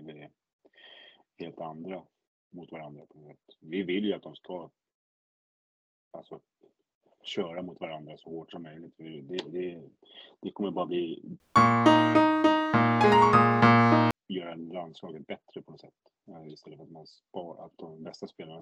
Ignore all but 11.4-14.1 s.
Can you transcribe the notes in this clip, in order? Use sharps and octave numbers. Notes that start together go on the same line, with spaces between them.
A#2 C#6
D#4
D#4
D#4
A#2
G#3 G#5
A#5
C#6
A#2 D#6
A#2
D#4